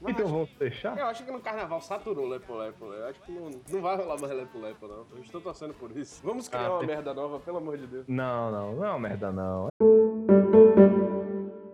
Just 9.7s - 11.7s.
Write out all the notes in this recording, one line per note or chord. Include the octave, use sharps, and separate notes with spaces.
A3
G3
A3
G3